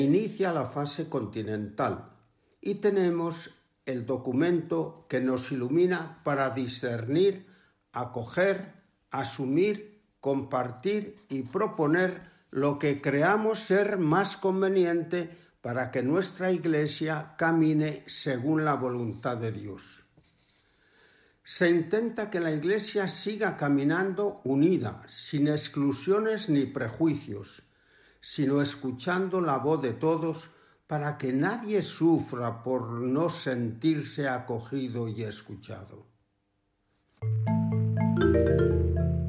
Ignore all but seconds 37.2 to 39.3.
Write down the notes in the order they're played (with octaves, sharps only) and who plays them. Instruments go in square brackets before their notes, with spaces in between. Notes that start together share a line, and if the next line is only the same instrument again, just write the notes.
[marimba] A2
E3 A3
A2
E3 A3
F4
E2 E4 G4
A#4 D5
C3 E3 G4 A#4
F4 A4
E2
C3 E3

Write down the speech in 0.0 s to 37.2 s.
inicia la fase continental y tenemos el documento que nos ilumina para discernir, acoger, asumir, compartir y proponer lo que creamos ser más conveniente para que nuestra Iglesia camine según la voluntad de Dios. Se intenta que la Iglesia siga caminando unida, sin exclusiones ni prejuicios, sino escuchando la voz de todos para que nadie sufra por no sentirse acogido y escuchado.